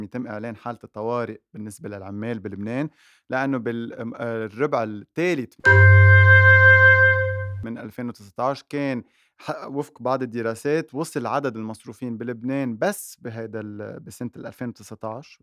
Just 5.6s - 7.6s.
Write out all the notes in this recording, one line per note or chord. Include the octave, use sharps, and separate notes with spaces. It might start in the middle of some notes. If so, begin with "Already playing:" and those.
G2 C5 G6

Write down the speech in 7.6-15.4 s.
من 2019 كان وفق بعض الدراسات وصل عدد المصروفين بلبنان بس بهيدا بسنة 2019